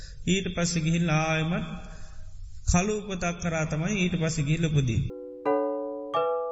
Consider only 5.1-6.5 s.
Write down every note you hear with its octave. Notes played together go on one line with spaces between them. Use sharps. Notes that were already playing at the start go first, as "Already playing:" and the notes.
Already playing: D4 F#4 B4
D4 A4 C#5 F#5 B5
B4 E5 G#5 D6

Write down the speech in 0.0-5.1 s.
ඊට පස්සෙ ගිහිල් ආයමත් කලූපතක් කරා තමයි ඊට පසි ගිල්ලපදී.